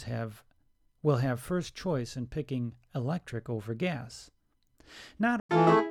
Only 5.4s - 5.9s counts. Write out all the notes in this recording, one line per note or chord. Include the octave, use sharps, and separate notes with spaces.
E3 F4 A4
A3 E4 G#4